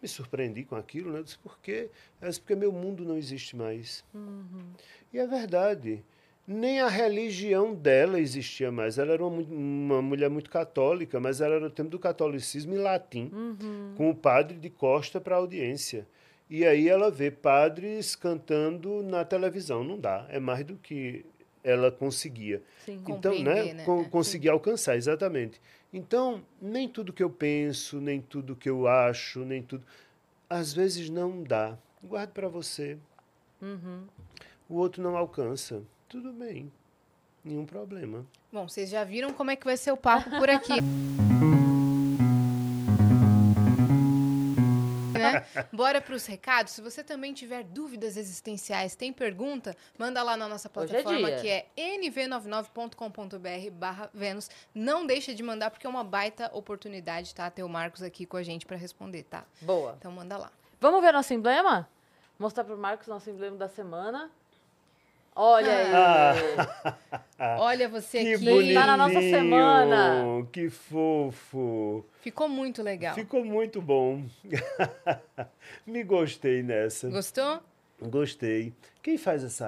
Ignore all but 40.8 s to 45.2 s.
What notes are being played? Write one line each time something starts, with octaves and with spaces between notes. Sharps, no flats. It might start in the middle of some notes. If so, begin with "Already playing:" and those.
Already playing: C#3
G#2
B2
D#3
C#3
B2
G#2
G#2
B2
G#2
G#2
B2
B2
C#3
B2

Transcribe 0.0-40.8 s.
me surpreendi com aquilo, né? Eu disse, por quê? Ela disse, porque meu mundo não existe mais. Uhum. E é verdade nem a religião dela existia mais. Ela era uma, uma, mulher muito católica, mas ela era o tempo do catolicismo em latim, uhum. com o padre de costa para a audiência. E aí ela vê padres cantando na televisão. Não dá, é mais do que ela conseguia. Sim, então, né, né? Con conseguir alcançar, exatamente. Então, nem tudo que eu penso, nem tudo que eu acho, nem tudo. Às vezes não dá. Guarde para você. Uhum. O outro não alcança tudo bem. Nenhum problema. Bom, vocês já viram como é que vai ser o papo por aqui,